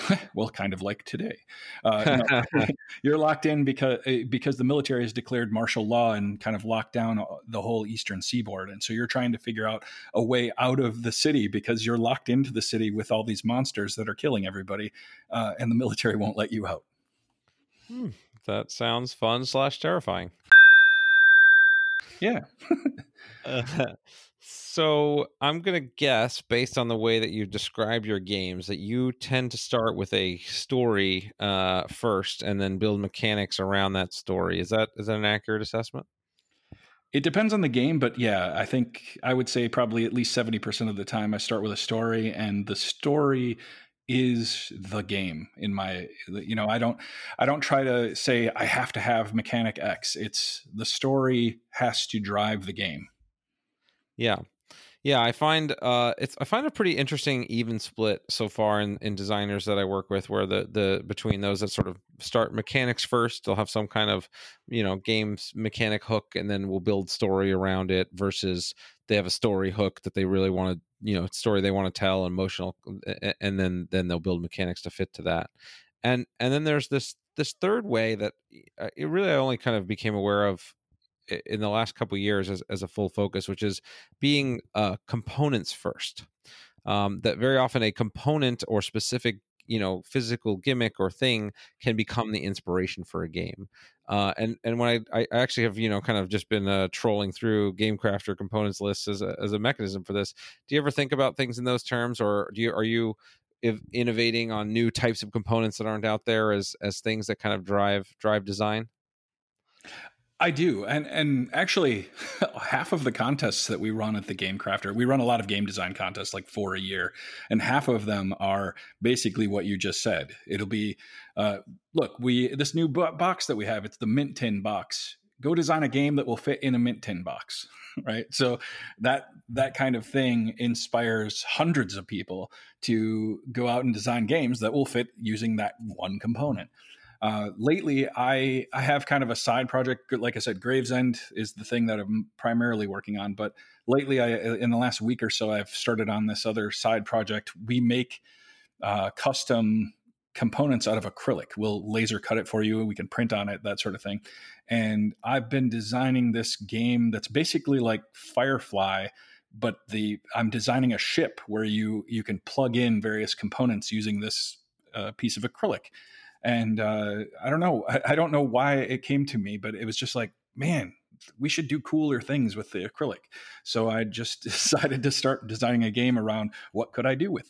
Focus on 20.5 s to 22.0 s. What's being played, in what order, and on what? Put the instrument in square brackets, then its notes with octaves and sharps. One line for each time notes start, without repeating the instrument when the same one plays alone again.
[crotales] G6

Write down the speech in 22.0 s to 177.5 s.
Yeah. uh, so I'm going to guess, based on the way that you describe your games, that you tend to start with a story uh, first, and then build mechanics around that story. Is that is that an accurate assessment? It depends on the game, but yeah, I think I would say probably at least seventy percent of the time I start with a story, and the story is the game in my you know i don't i don't try to say i have to have mechanic x it's the story has to drive the game yeah yeah, I find uh, it's I find a pretty interesting even split so far in, in designers that I work with, where the the between those that sort of start mechanics first, they'll have some kind of you know games mechanic hook, and then we'll build story around it. Versus they have a story hook that they really want to you know story they want to tell, emotional, and then then they'll build mechanics to fit to that. And and then there's this this third way that uh, it really I only kind of became aware of in the last couple years as, as a full focus, which is being uh, components first. Um, that very often a component or specific you know physical gimmick or thing can become the inspiration for a game. Uh, and and when I, I actually have you know kind of just been uh, trolling through GameCrafter components lists as a, as a mechanism for this. Do you ever think about things in those terms or do you are you innovating on new types of components that aren't out there as as things that kind of drive drive design I do, and and actually, half of the contests that we run at the Game Crafter, we run a lot of game design contests, like four a year, and half of them are basically what you just said. It'll be, uh, look, we this new box that we have, it's the Mint Tin box. Go design a game that will fit in a Mint Tin box, right? So that that kind of thing inspires hundreds of people to go out and design games that will fit using that one component. Uh, lately, I I have kind of a side project. Like I said, Gravesend is the thing that I'm primarily working on. But lately, I in the last week or so, I've started on this other side project. We make uh, custom components out of acrylic. We'll laser cut it for you. We can print on it, that sort of thing. And I've been designing this game that's basically like Firefly, but the I'm designing a ship where you you can plug in various components using this uh, piece of acrylic. And uh, I don't know. I, I don't know why it came to me, but it was just like, man, we should do cooler things with the acrylic. So I just decided to start designing a game around what could I do with